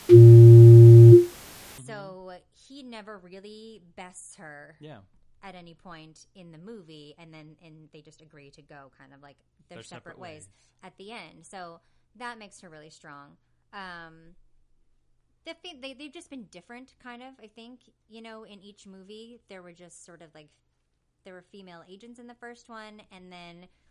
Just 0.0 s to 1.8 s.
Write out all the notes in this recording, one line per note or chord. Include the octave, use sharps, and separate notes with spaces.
A#2